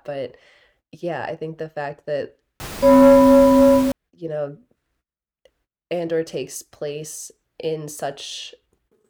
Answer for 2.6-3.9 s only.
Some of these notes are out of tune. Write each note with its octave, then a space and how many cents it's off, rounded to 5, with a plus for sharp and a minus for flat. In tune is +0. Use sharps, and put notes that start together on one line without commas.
C4 -5 C#5 +0 B5 +0